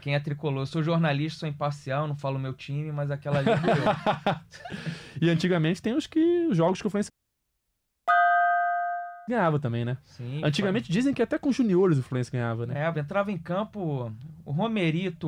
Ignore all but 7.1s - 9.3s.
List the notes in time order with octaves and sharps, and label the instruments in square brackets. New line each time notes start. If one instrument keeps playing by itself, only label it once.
[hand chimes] F5 D#6 F#6 G6